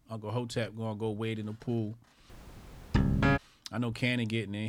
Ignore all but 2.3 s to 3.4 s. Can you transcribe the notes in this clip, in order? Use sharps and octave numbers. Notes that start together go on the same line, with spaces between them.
D1 C2
C#3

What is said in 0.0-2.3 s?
Uncle Hotep gonna go wade in the pool.